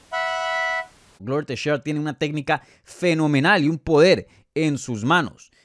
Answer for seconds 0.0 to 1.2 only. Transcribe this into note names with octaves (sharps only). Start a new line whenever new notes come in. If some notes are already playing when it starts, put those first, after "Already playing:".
E5 F#5 B5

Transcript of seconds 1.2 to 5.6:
Glover Teixeira tiene una técnica fenomenal y un poder en sus manos.